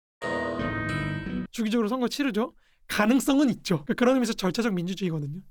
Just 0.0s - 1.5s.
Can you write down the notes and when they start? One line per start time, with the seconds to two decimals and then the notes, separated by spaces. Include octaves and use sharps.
0.22 A#1 E2 G#2 A#5
0.59 G#1 A2 A3 D#4
0.89 G1 D3 E4
1.26 F#3 B3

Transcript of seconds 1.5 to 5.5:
주기적으로 선거 치르죠. 가능성은 있죠. 그러니까 그런 의미에서 절차적 민주주의거든요.